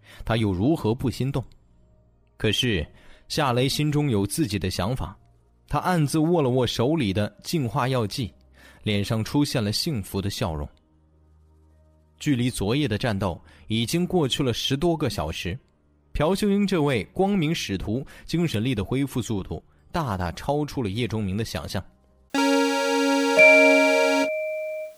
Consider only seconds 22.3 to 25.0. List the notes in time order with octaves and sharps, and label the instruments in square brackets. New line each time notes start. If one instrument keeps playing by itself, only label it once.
[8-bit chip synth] C#4 A#4
[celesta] D#5 D7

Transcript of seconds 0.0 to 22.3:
他又如何不心动？可是夏雷心中有自己的想法，他暗自握了握手里的净化药剂，脸上出现了幸福的笑容。距离昨夜的战斗已经过去了十多个小时。朴秀英这位光明使徒，精神力的恢复速度大大超出了叶钟明的想象。